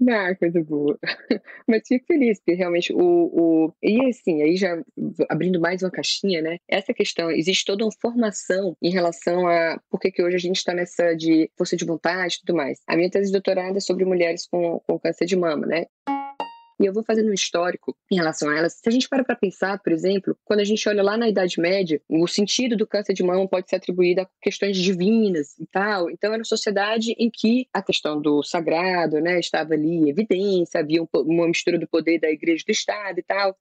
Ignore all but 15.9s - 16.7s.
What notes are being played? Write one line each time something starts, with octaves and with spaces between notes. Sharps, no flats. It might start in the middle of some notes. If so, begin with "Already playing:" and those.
C#4
A#5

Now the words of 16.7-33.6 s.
E eu vou fazendo um histórico em relação a elas. Se a gente para para pensar, por exemplo, quando a gente olha lá na Idade Média, o sentido do câncer de mama pode ser atribuído a questões divinas e tal. Então, era uma sociedade em que a questão do sagrado, Estado, né, estava ali evidência, havia um, uma mistura do poder da igreja do Estado e tal.